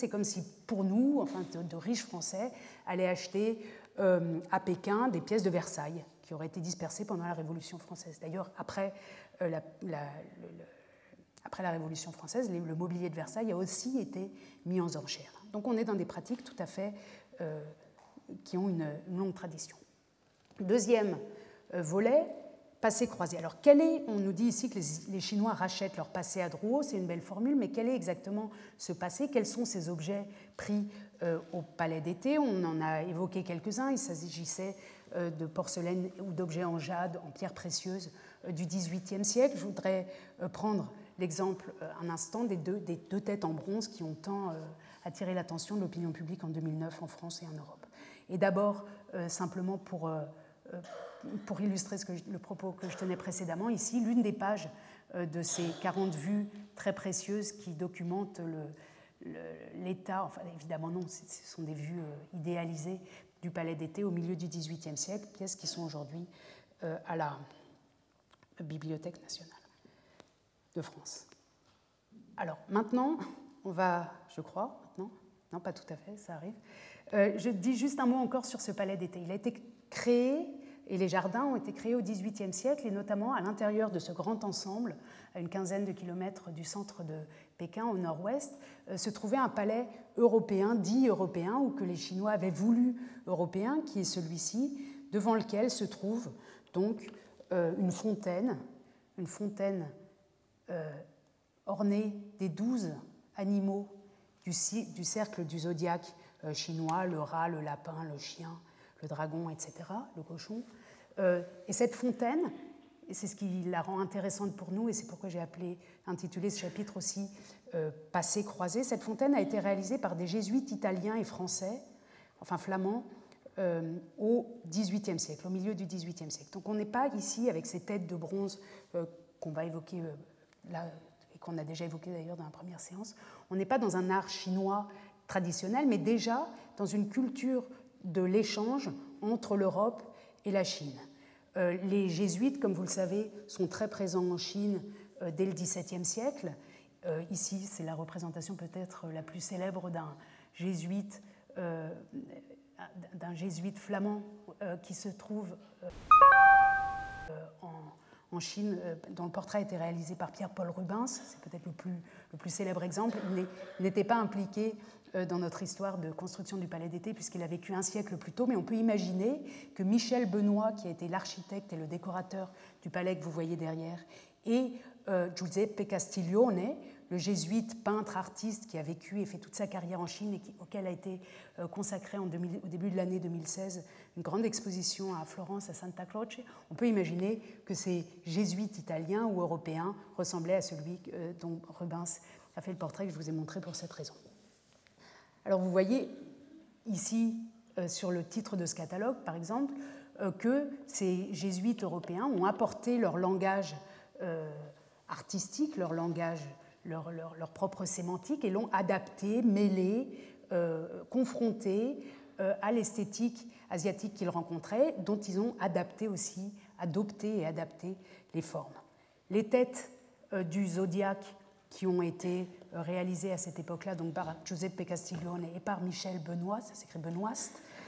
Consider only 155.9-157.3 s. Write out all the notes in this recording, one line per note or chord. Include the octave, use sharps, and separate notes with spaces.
D#6
C#5
G5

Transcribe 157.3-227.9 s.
en, Chine, dont le portrait a été réalisé par Pierre-Paul Rubens, c'est peut-être le plus, le plus célèbre exemple, il n'était pas impliqué dans notre histoire de construction du palais d'été puisqu'il a vécu un siècle plus tôt, mais on peut imaginer que Michel Benoît, qui a été l'architecte et le décorateur du palais que vous voyez derrière, et euh, Giuseppe Castiglione, le jésuite peintre artiste qui a vécu et fait toute sa carrière en Chine et auquel a été euh, consacré en au début de l'année 2016 une grande exposition à Florence, à Santa Croce, on peut imaginer que ces jésuites italiens ou européens ressemblaient à celui euh, dont Rubens a fait le portrait que je vous ai montré pour cette raison. Alors vous voyez ici sur le titre de ce catalogue, par exemple, que ces jésuites européens ont apporté leur langage artistique, leur langage, leur, propre sémantique, et l'ont adapté, mêlé, confronté à l'esthétique asiatiques qu'ils rencontraient, dont ils ont adapté aussi, adopté et adapté les formes. Les têtes euh, du zodiaque qui ont été euh, réalisées à cette époque-là, donc par Giuseppe Castiglione et par Michel Benoît, ça s'écrit Benoist,